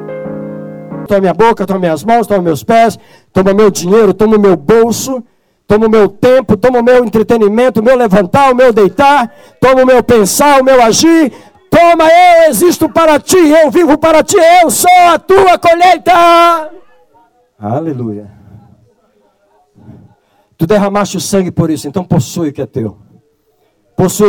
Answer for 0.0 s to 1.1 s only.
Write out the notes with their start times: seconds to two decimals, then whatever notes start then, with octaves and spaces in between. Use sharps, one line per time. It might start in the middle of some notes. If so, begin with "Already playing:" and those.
Already playing: D#3 G#3 C#4 F4 G#4
0.08 C5
0.25 D#3 G#3 C#4
0.91 D#3 G#3 C#4